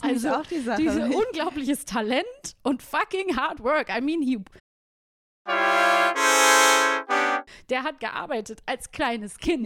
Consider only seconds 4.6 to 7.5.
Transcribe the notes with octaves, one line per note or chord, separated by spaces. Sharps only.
G3 E4 F4 G4 C#5 F5
C#4 E4 G#4 A4 C5
B3 C#4 D4 G4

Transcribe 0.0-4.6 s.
ist also auch die Sache. Dieses unglaubliches Talent und fucking hard work. I mean, he,